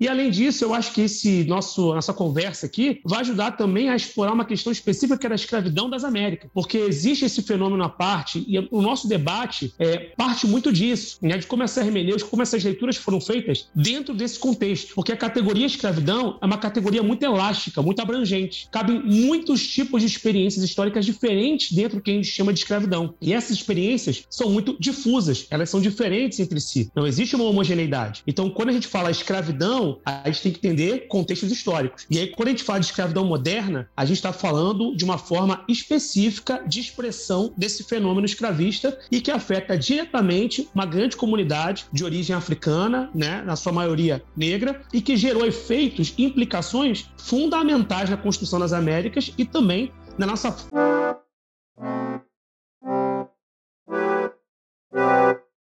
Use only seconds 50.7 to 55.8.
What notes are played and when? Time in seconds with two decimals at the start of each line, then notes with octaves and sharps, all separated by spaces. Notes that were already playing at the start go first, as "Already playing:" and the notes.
50.74 E3 B3 D4
51.78 B2 A3 C4
52.84 C3 G3 C4
53.89 F#3 A3 E4 G4 B4
54.93 B2 F#3 C4 G4 B4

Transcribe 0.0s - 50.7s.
E além disso, eu acho que esse nosso nossa conversa aqui vai ajudar também a explorar uma questão específica que era a escravidão das Américas, porque existe esse fenômeno à parte e o nosso debate é, parte muito disso, né, de como essa hermenêutica, como essas leituras foram feitas dentro desse contexto, porque a categoria escravidão é uma categoria muito elástica, muito abrangente. Cabem muitos tipos de experiências históricas diferentes dentro do que a gente chama de escravidão. E essas experiências são muito difusas, elas são diferentes entre si. Não existe uma homogeneidade. Então, quando a gente fala escravidão, a gente tem que entender contextos históricos. E aí, quando a gente fala de escravidão moderna, a gente está falando de uma forma específica de expressão desse fenômeno escravista e que afeta diretamente uma grande comunidade de origem africana, né, na sua maioria negra, e que gerou efeitos, implicações fundamentais na construção das Américas e também da nossa